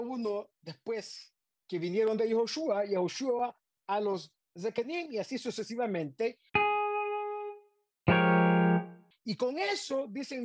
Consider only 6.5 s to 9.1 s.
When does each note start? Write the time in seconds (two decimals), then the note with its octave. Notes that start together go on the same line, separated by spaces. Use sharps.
6.55 G#4
8.08 F3 G#3 G4 A#4 C#5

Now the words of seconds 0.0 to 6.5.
uno después que vinieron de Yehoshua, Yehoshua a los Zekenim y así sucesivamente.